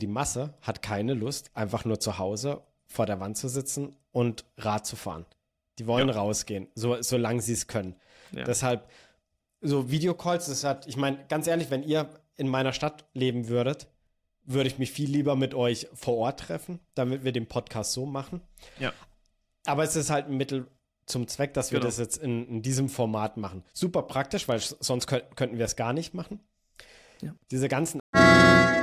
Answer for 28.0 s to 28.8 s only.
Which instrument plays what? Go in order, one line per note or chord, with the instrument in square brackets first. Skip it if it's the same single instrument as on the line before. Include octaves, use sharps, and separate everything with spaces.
[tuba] B1 [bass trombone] F2 [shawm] C#4 [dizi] E5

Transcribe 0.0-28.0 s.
die Masse hat keine Lust, einfach nur zu Hause vor der Wand zu sitzen und Rad zu fahren. Die wollen ja. rausgehen, so, solange sie es können. Ja. Deshalb, so Videocalls, das hat, ich meine, ganz ehrlich, wenn ihr in meiner Stadt leben würdet, würde ich mich viel lieber mit euch vor Ort treffen, damit wir den Podcast so machen. Ja. Aber es ist halt ein Mittel zum Zweck, dass wir genau. das jetzt in, in, diesem Format machen. Super praktisch, weil sonst könnt, könnten wir es gar nicht machen. Ja. Diese ganzen